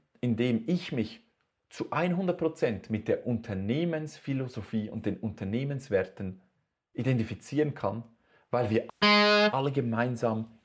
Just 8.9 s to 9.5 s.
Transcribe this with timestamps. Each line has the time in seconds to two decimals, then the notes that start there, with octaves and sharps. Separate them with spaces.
9.03 G#3